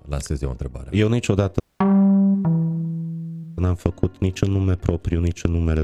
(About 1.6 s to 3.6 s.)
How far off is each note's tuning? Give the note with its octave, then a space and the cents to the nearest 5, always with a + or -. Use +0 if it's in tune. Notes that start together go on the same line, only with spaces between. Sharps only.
G3 +0
E3 -5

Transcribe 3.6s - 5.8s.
n-am făcut nici în nume propriu, nici în numele